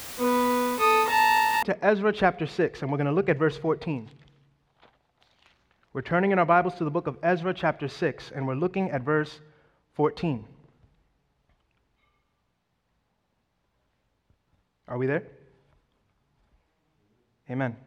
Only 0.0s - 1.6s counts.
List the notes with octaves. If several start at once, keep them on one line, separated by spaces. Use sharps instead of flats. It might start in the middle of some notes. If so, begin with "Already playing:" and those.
B3 B4
A4 D#6
A5 A#5